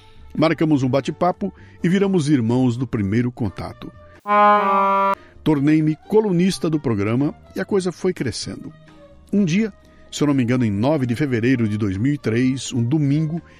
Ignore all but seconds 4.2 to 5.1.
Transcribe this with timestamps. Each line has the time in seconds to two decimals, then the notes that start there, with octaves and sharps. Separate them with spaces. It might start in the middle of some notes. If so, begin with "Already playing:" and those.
4.28 G#3
4.59 G3